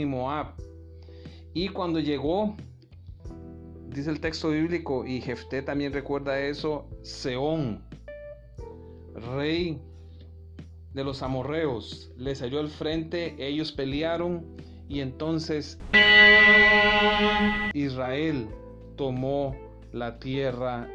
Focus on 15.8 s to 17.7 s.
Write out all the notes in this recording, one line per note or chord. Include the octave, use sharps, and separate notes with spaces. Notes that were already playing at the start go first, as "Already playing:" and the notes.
G#3 B6 F#7